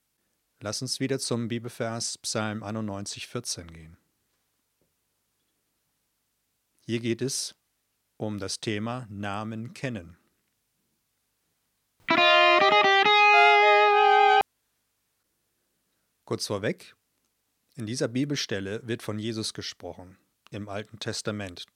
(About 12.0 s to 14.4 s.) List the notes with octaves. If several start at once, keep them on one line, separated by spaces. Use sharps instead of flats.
E4
F4 D#5
G4
G#4
G4
G#4
F5
D#5
G5